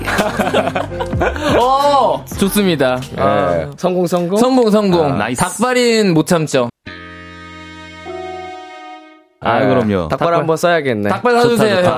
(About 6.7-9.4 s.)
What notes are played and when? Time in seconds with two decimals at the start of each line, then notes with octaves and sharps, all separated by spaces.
6.87 F2 D#4
8.06 F4 F#4 E5 F#5